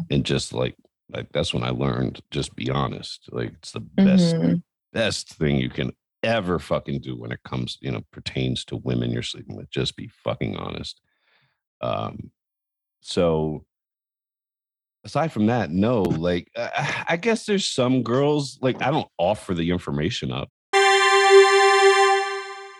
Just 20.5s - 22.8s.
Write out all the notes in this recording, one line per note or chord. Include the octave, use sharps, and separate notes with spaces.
G4 C6 A6